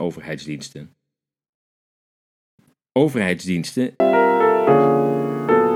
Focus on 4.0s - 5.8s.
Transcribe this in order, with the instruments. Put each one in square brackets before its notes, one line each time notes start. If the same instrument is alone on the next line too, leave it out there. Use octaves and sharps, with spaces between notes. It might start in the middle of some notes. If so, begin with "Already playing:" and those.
Already playing: [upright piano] G3 C4 F4 [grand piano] E5 F5
[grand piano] A#4
A4
[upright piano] D3 F3 A#3 C#4 [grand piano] G#4
[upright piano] A#2 F#3 B3 [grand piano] A4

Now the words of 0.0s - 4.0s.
overheidsdiensten. Overheidsdiensten